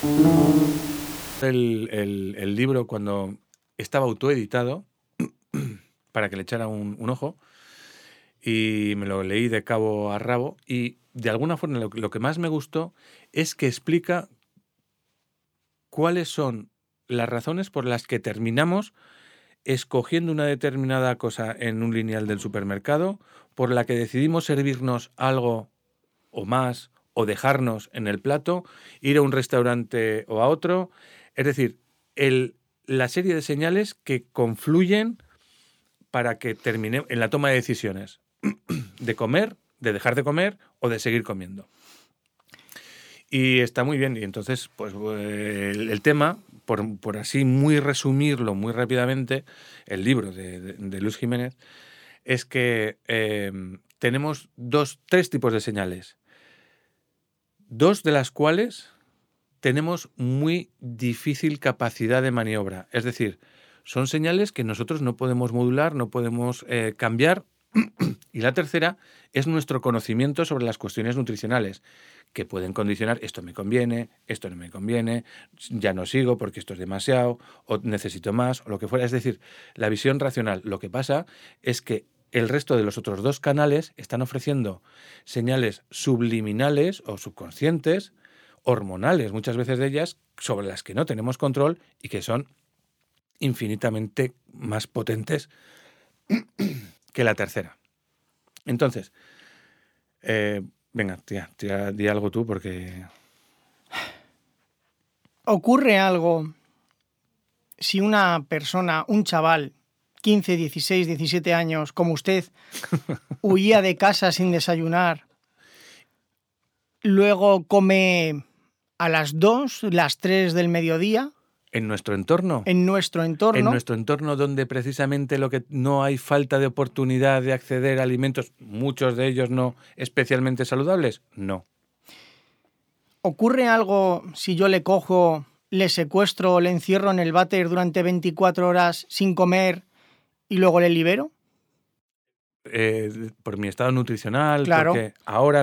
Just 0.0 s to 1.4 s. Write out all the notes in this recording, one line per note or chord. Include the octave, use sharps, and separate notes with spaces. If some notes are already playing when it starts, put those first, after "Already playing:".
D3
D#3
E3
D3
D#3